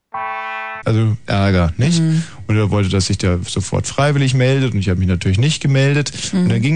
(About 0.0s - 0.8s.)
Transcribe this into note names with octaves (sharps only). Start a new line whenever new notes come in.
A3 G5 B5 C#6